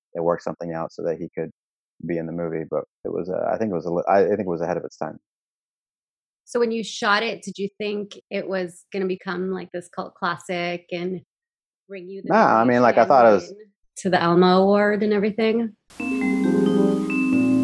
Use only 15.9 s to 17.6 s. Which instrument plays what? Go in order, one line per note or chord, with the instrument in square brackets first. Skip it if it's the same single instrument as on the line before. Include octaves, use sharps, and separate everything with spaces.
[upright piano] A#3 [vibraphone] C4
[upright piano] G#3
[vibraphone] G3 [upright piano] A#3
[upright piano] G#3
[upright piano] F3 [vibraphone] G4
[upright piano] G#3
[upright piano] F3 [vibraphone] D#4
[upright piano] G3
[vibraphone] D#4
C4
[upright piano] A#2 [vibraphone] C4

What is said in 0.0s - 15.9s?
they worked something out so that he could be in the movie. But it was, uh, I think it was, a, I think it was ahead of its time. So when you shot it, did you think it was going to become like this cult classic and bring you the Nah, I mean, like, I thought it was- to the Alma Award and everything?